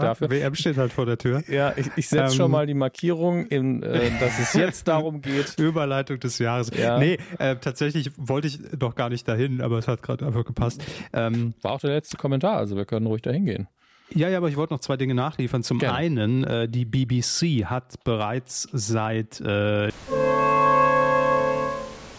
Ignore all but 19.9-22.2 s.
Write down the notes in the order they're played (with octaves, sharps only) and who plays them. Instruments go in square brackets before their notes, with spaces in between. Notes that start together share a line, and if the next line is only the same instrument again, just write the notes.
[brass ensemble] D3 A3 C4 A4 C5 C#5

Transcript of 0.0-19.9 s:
klar. dafür. WM steht halt vor der Tür. Ja, ich, ich setze ähm, schon mal die Markierung, in, äh, dass es jetzt darum geht. Überleitung des Jahres. Ja. Nee, äh, tatsächlich wollte ich doch gar nicht dahin, aber es hat gerade einfach gepasst. Ähm, War auch der letzte Kommentar, also wir können ruhig dahin gehen. Ja, ja, aber ich wollte noch zwei Dinge nachliefern. Zum Gerne. einen, äh, die BBC hat bereits seit, äh,